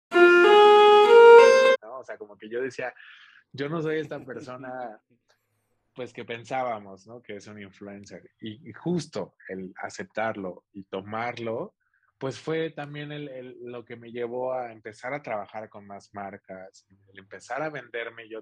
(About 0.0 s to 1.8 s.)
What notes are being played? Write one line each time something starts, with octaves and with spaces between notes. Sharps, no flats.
F4
G#4
A#4
C5